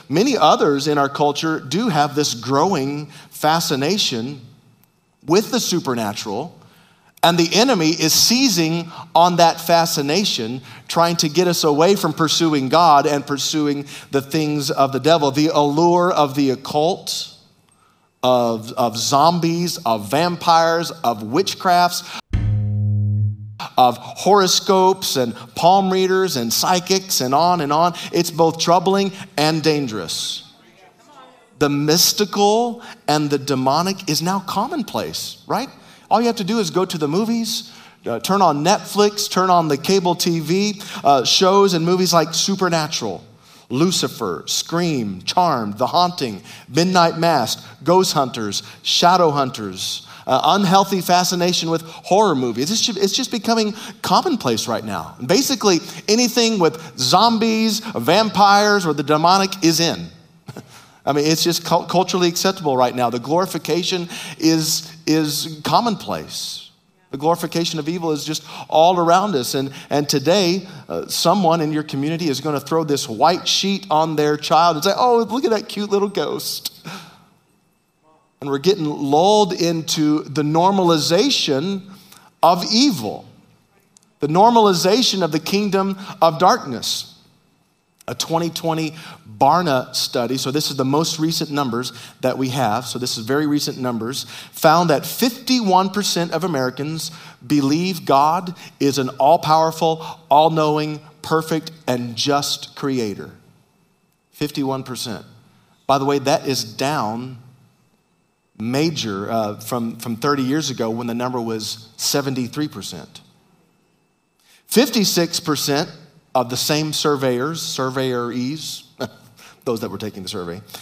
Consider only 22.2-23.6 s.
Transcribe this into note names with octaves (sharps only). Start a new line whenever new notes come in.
G#2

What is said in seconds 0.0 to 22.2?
many others in our culture do have this growing fascination with the supernatural. And the enemy is seizing on that fascination, trying to get us away from pursuing God and pursuing the things of the devil. The allure of the occult of, of zombies, of vampires, of witchcrafts,